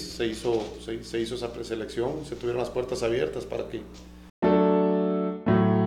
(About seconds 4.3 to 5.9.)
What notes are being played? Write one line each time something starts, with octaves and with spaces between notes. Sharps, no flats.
F#3 A3 D4 A4
A2 F#3 A3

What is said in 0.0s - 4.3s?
se hizo, se, hizo esa preselección, se tuvieron las puertas abiertas para que